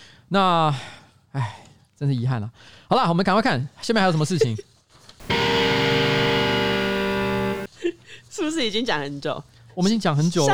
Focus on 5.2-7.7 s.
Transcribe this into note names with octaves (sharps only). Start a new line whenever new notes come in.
G3 A#4